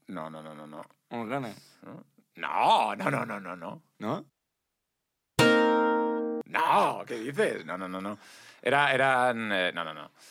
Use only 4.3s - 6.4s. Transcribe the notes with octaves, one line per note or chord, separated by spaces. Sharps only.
A#3 C4 D#4 A#4